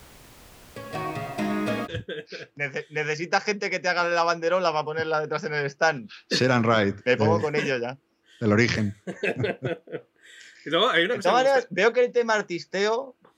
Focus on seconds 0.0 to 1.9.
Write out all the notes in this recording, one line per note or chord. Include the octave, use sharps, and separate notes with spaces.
C#4
D#3 D#4 F#4
C#3
F#3 G#3 D#4
A#3 C#4 D#5